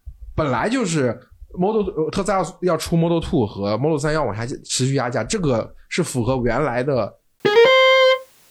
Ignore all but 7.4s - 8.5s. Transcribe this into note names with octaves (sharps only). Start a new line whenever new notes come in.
G#4
A#4
C5